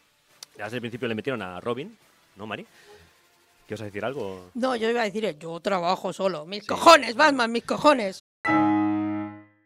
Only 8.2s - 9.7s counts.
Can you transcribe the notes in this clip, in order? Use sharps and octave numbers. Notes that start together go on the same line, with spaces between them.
G#2 D#4 G#5 E6 B6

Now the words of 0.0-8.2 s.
Ya desde el principio le metieron a Robin, ¿no, Mari? ¿Quieres decir algo? No, yo iba a decir, eh, yo trabajo solo. Mis cojones, Batman, mis cojones.